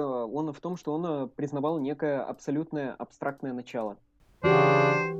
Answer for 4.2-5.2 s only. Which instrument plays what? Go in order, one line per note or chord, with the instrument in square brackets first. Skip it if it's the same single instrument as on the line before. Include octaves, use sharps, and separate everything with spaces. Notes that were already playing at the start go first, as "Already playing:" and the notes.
[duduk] C#3 [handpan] E3 F#4 G4 [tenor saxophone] D4 [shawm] C5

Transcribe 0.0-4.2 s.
он в том, что он э, признавал некое абсолютное абстрактное начало,